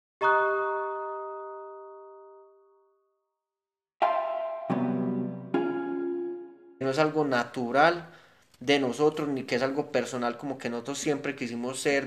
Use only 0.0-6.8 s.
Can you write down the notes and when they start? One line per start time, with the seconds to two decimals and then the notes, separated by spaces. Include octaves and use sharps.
0.21 G4 D#5 A#5 C#6 D#6 F#6
4.02 E5 F5 G5 A5 C6
4.70 C3 F#3 G3 B3
5.54 C#4 F4 G#4